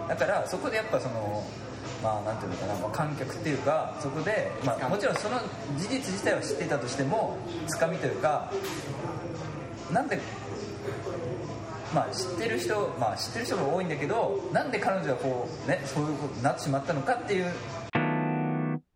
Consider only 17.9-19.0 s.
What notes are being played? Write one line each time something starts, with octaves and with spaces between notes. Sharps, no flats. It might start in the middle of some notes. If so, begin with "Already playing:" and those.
D#3 F#3 A3 B3 D4 F4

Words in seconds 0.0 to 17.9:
だからそこでやっぱそのまあなんていうのかな、まあ、観客っていうかそこで、まあ、もちろんその事実自体は知っていたとしてもつかみというかなんでまあ知ってる人まあ知ってる人が多いんだけどなんで彼女がこうねそういうことになってしまったのかっていう